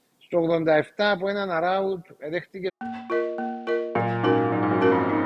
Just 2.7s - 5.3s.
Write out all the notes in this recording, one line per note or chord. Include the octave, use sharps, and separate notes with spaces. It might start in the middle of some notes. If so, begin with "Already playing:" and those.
A#3
F4 A#4 D#5
A#3
F4 A#4 D#5
A#2 F#3
G#2 C#4 F#4 A#4
G#2 F#3
G#2
F#2
C#4 F#4 A#4
F2
D#4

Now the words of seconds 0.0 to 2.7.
Στο 87 από έναν αράουτ δέχτηκε